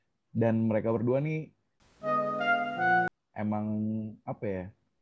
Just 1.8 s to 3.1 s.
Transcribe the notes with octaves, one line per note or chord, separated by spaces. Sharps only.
D3 G#3 B3 D#5
F5
A#2 F3 F#5